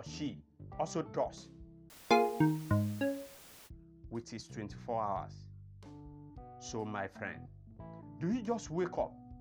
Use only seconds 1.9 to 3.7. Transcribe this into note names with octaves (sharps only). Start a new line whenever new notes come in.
A#3 F4 G#4
D#3
G#2
C#4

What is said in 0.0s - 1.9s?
she also does